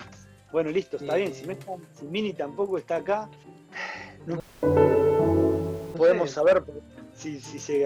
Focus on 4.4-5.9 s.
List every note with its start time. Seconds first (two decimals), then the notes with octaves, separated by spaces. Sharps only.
4.62 F#2 D3 B4
4.77 A4
4.91 A4
5.19 F#2 E3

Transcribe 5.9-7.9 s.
podemos saber si, si se